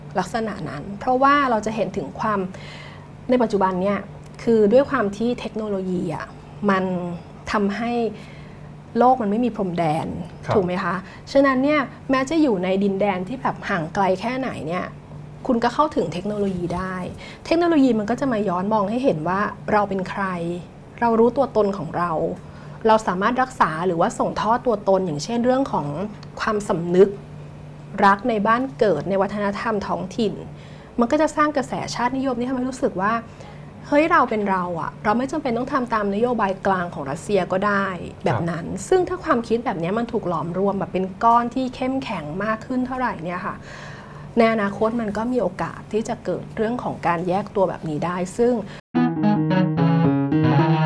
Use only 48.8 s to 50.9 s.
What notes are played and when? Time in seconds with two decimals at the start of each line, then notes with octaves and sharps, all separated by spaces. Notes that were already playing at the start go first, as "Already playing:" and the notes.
48.95 E3 B3
49.16 D#3
49.23 G#3
49.36 D#3
49.50 F#3
49.57 D#3
49.77 C#3 E3
50.04 C#3
50.32 D#3
50.43 B2
50.51 C#3
50.58 D#3 E3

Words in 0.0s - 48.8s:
ลักษณะนั้น เพราะว่าเราจะเห็นถึงความในปัจจุบันเนี่ยคือด้วยความที่เทคโนโลยีอะมันทำให้โลกมันไม่มีพรมแดนครับถูกไหมคะฉะนั้นเนี่ยแม้จะอยู่ในดินแดนที่แบบห่างไกลแค่ไหนเนี่ยคุณก็เข้าถึงเทคโนโลยีได้เทคโนโลยีมันก็จะมาย้อนมองให้เห็นว่าเราเป็นใครเรารู้ตัวตนของเราเราสามารถรักษาหรือว่าส่งทอดตัวตนอย่างเช่นเรื่องของความสำนึกรักในบ้านเกิดในวัฒนธรรมท้องถิ่นมันก็จะสร้างกระแสชาตินิยมที่ทำให้รู้สึกว่าเฮ้ยเราเป็นเราอะเราไม่จำเป็นต้องทำตามนโยบายกลางของรัสเซียก็ได้แบบนั้น ซึ่งถ้าความคิดแบบนี้มันถูกหลอมรวมแบบเป็นก้อนที่เข้มแข็งมากขึ้นเท่าไหร่เนี่ยค่ะในอนาคตมันก็มีโอกาสที่จะเกิดเรื่องของการแยกตัวแบบนี้ได้ ซึ่ง